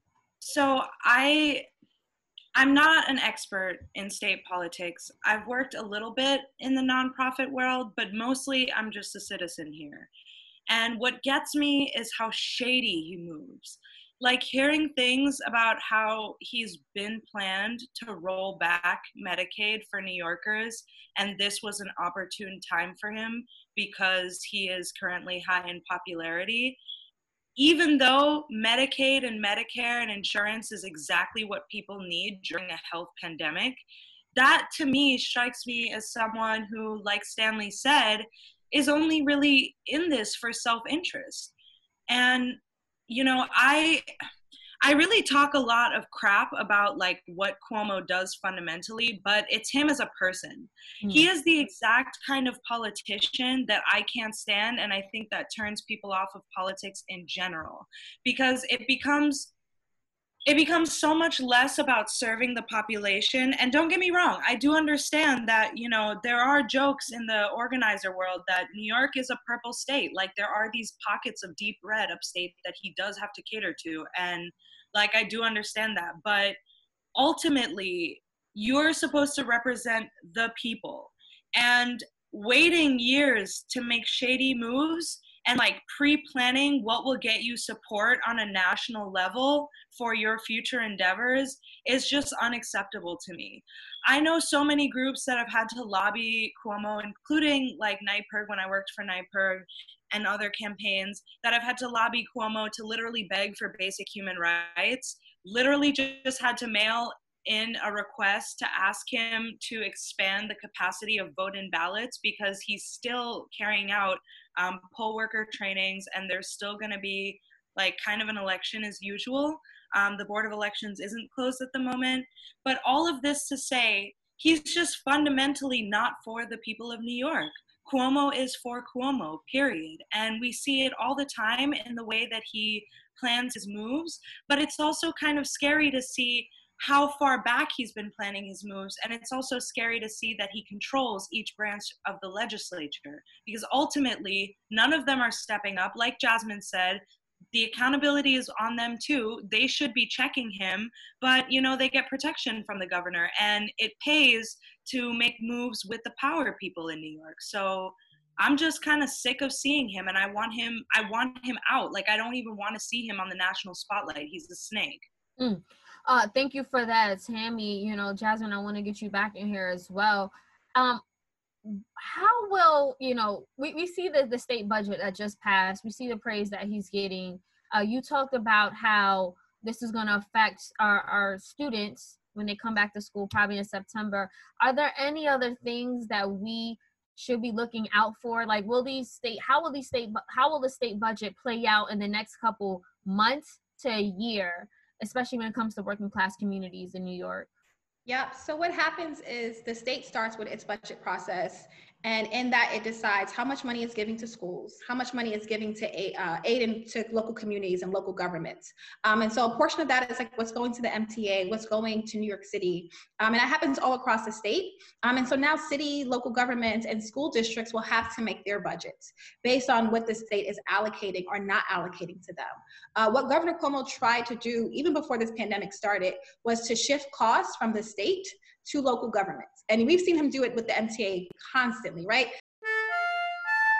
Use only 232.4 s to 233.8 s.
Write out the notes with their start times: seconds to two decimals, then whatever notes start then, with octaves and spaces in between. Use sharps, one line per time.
232.64 A4
232.91 F5
233.46 A5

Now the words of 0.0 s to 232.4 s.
So I I'm not an expert in state politics. I've worked a little bit in the nonprofit world, but mostly I'm just a citizen here. And what gets me is how shady he moves. Like hearing things about how he's been planned to roll back Medicaid for New Yorkers, and this was an opportune time for him because he is currently high in popularity even though Medicaid and Medicare and insurance is exactly what people need during a health pandemic, that to me strikes me as someone who, like Stanley said, is only really in this for self interest. And, you know, I I really talk a lot of crap about like what Cuomo does fundamentally, but it's him as a person. Mm. He is the exact kind of politician that I can't stand, and I think that turns people off of politics in general because it becomes it becomes so much less about serving the population. And don't get me wrong i do understand that you know there are jokes in the organizer world that new york is a purple state. Like there are these pockets of deep red upstate that he does have to cater to. And like i do understand that. But ultimately you're supposed to represent the people. And waiting years to make shady moves and like pre-planning what will get you support on a national level for your future endeavors is just unacceptable to me. I know so many groups that have had to lobby Cuomo, including like NYPIRG when I worked for NYPIRG and other campaigns that have had to lobby Cuomo to literally beg for basic human rights, literally just had to mail in a request to ask him to expand the capacity of vote in ballots because he's still carrying out um, poll worker trainings and there's still going to be like kind of an election as usual. Um, the Board of Elections isn't closed at the moment. But all of this to say, he's just fundamentally not for the people of New York. Cuomo is for Cuomo, period. And we see it all the time in the way that he plans his moves. But it's also kind of scary to see how far back he's been planning his moves. And it's also scary to see that he controls each branch of the legislature because ultimately, none of them are stepping up. Like Jasmine said, the accountability is on them too. They should be checking him, but you know, they get protection from the governor and it pays to make moves with the power people in New York. So I'm just kind of sick of seeing him and I want him I want him out. Like I don't even want to see him on the national spotlight. He's a snake. Mm. Uh, thank you for that, Tammie. You know, Jasmine, I want to get you back in here as well. Um, how will you know? We, we see the the state budget that just passed. We see the praise that he's getting. Uh, you talked about how this is going to affect our, our students when they come back to school, probably in September. Are there any other things that we should be looking out for? Like, will these state? How will these state? How will the state budget play out in the next couple months to a year? Especially when it comes to working class communities in New York? Yep. So what happens is the state starts with its budget process and in that, it decides how much money it's giving to schools, how much money it's giving to aid, uh, aid into local communities and local governments. Um, and so a portion of that is like what's going to the MTA, what's going to New York City. Um, and that happens all across the state. Um, and so now city, local governments, and school districts will have to make their budgets based on what the state is allocating or not allocating to them. Uh, what Governor Cuomo tried to do, even before this pandemic started, was to shift costs from the state to local governments. And we've seen him do it with the MTA constantly, right?